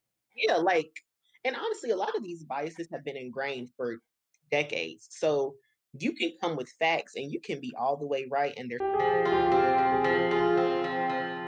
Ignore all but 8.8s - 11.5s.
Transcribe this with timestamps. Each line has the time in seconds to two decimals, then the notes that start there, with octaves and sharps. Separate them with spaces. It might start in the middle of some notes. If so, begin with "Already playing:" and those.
Already playing: G4
8.94 G#4
9.00 F3
9.25 F4
9.32 G4
9.52 C4 G4
9.78 F3
9.92 G#4
10.04 F3
10.31 F4 G#4
10.57 C4
10.84 F3
11.09 F3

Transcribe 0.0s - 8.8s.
Yeah, like, and honestly, a lot of these biases have been ingrained for decades. So you can come with facts and you can be all the way right, and they're